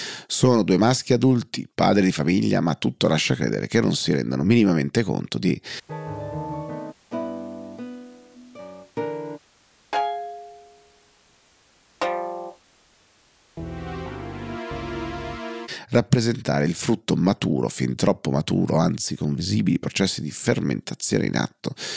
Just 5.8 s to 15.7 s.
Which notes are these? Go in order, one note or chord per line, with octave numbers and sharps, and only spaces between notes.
D#3 G#4 B4 C#5 A5 D7
D2 G#2
D5 A5
D#2 D3 D#3
D#3 D5 C#6
A3 B3 C4 D#4
G2 B3 E4
B3
F#2 D5
D3 E3 D4 A#4
G#4 F5 G#5
F3 G3
B1 E2 E3 C4 F#4 G4
G1 A#3 E4 F4
G1 C#2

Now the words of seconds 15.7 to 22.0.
rappresentare il frutto maturo, fin troppo maturo, anzi con visibili processi di fermentazione in atto,